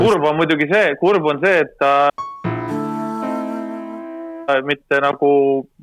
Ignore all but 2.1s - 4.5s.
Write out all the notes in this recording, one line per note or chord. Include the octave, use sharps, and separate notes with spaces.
C#6
A#1 E4
D3 A3
C4 D#4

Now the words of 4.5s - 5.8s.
mitte nagu